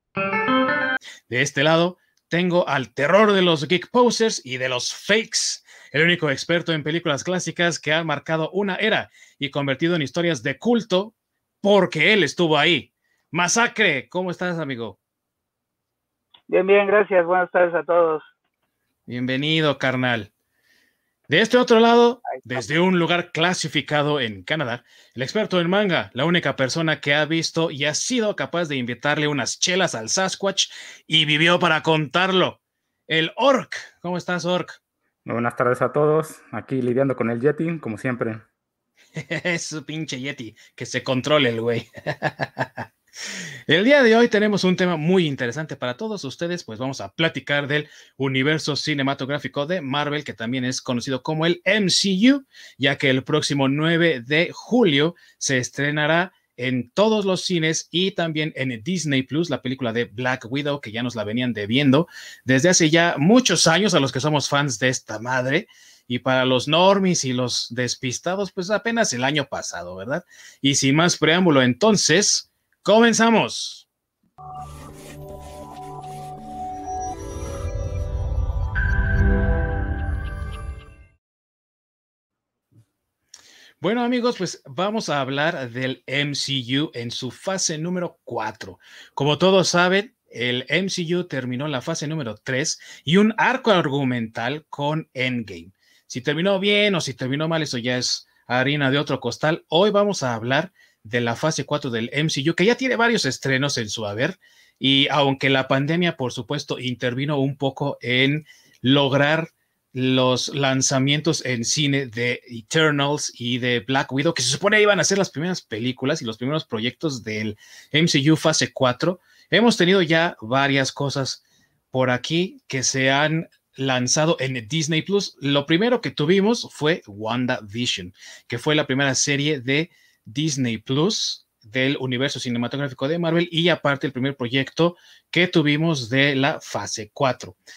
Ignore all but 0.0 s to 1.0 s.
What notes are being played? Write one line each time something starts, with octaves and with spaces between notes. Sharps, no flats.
G3
A4
C4
D4
G5